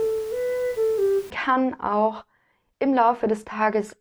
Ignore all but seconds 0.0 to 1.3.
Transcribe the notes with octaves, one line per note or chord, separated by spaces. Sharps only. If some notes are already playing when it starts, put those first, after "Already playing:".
Already playing: A4
B4
A4
G4